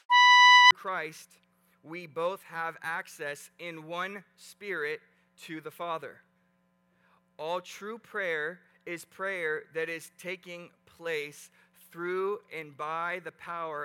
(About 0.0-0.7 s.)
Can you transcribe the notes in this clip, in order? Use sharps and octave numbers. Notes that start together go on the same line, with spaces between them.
B5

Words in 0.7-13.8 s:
Christ, we both have access in one spirit to the Father. All true prayer is prayer that is taking place through and by the power